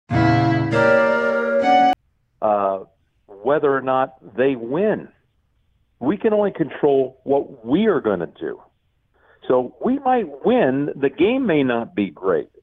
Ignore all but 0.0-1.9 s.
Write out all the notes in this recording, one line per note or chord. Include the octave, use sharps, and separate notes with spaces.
E2 A#2 C#3 E4 F5
A#3 E4 G4 A#4 C#5 D5
C#4 D4 F#5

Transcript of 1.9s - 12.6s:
uh, whether or not they win. We can only control what we are going to do. So we might win. The game may not be great,